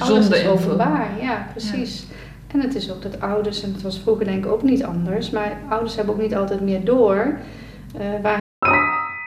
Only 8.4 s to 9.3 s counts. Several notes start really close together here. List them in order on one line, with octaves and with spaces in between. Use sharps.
E6 D#7 D#6 A#5 B6